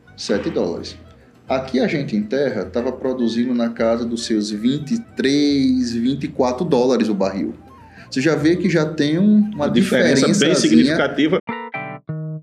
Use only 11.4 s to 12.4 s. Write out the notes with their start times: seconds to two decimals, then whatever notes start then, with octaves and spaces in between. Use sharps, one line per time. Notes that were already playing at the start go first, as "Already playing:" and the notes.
11.49 A#3 A4 B4 A#5
11.74 B1 D3 G3 E5 G5
12.09 D#3